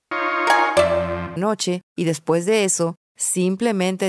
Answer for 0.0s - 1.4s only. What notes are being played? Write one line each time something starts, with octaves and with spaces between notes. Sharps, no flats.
D#4 F4 C#5
A#4 G#5
F2 D5 E5